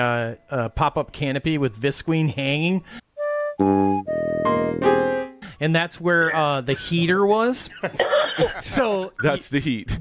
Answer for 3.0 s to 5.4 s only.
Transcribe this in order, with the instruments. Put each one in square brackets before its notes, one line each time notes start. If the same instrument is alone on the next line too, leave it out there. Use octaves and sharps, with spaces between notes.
[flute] D5
[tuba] G2 [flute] G#5
[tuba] E1 [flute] D#5
[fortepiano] A#3 C6
[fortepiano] C4 G4 G#4 [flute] C5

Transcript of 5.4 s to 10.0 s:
and that's where uh, the heater was. so That's the heat.